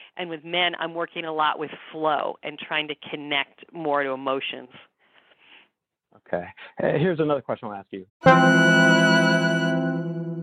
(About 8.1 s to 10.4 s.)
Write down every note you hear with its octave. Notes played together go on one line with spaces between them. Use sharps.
E3 F3 G#3 C4 E4 F#6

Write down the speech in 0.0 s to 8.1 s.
and with men, I'm working a lot with flow and trying to connect more to emotions. Okay. Here's another question I'll ask you.